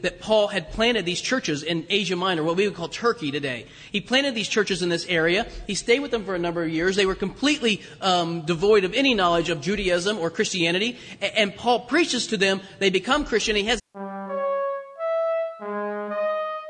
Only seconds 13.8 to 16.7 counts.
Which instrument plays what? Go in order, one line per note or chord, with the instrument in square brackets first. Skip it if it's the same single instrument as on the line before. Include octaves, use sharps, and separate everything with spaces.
[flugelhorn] G3
C#5
E5
G#3
D#5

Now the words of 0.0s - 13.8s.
that Paul had planted these churches in Asia Minor, what we would call Turkey today. He planted these churches in this area. He stayed with them for a number of years. They were completely um, devoid of any knowledge of Judaism or Christianity. And, Paul preaches to them. They become Christian. He has